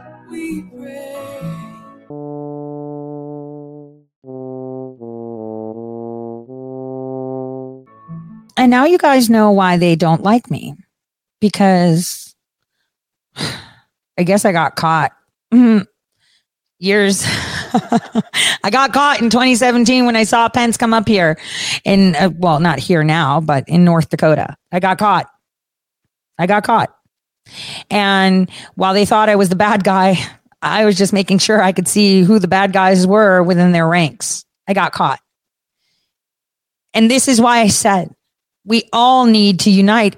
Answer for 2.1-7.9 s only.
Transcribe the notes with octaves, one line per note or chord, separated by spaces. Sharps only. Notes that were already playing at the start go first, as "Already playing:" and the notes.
Already playing: D3
C3
A#2
A2
A#2
C3